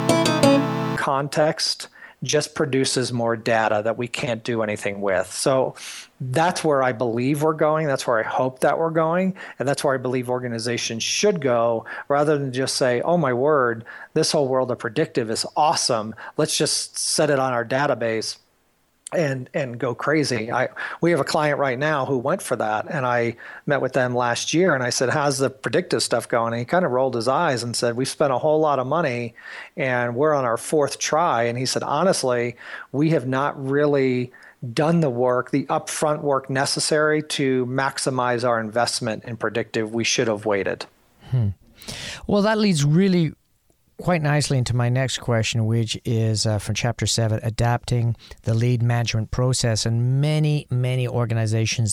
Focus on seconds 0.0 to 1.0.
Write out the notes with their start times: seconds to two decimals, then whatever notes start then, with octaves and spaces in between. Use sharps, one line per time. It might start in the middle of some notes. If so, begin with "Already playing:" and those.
Already playing: C3 E3 A3
0.09 E4
0.25 D#4
0.43 C#4